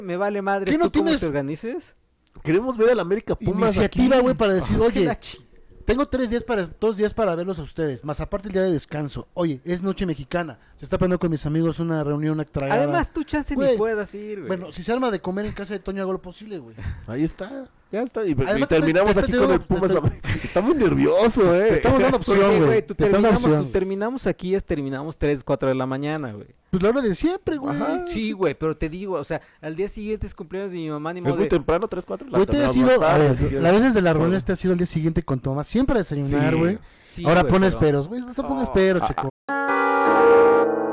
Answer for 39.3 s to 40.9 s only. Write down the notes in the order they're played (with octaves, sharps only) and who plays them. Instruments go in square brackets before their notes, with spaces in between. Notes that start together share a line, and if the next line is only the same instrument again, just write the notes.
[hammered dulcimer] C#4
[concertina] C#4 G4 A#4 [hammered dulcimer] B4
[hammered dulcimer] A2 D#3